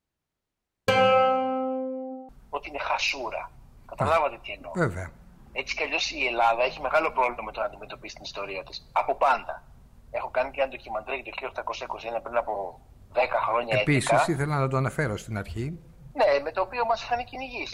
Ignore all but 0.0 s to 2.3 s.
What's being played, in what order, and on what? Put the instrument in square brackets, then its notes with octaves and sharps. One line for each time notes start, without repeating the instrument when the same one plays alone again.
[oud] C4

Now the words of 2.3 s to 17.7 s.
ότι είναι χασούρα. Καταλάβατε τι εννοώ. Βέβαια. Έτσι κι αλλιώς η Ελλάδα έχει μεγάλο πρόβλημα με το να αντιμετωπίσει την ιστορία της. Από πάντα. Έχω κάνει και ένα ντοκιμαντρέ για το 1821 πριν από 10 χρόνια. Επίσης, ήθελα να το αναφέρω στην αρχή. Ναι, με το οποίο μας είχαν κυνηγήσει.